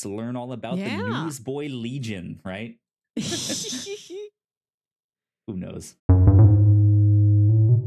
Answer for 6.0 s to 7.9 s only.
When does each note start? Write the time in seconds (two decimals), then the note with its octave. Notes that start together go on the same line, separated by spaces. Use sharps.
6.09 F#2
6.27 G2
6.39 A2
6.44 G#2
7.49 A2
7.69 B2